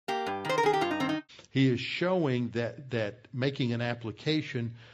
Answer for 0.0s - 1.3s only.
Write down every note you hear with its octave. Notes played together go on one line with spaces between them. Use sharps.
A#3 G4
G2
D#3 C5
A#4
D#3 G#4
G4
G2 F4
D#4
D#3 C4
D#4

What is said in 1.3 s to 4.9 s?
he is showing that, that making an application